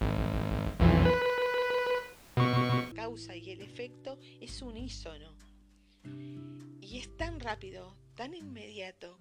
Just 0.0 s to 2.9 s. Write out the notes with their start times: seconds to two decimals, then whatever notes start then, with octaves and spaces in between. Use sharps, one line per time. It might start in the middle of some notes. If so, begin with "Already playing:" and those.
0.01 G#1
0.80 B1 F2 E3
1.05 B4
2.37 B2 C#6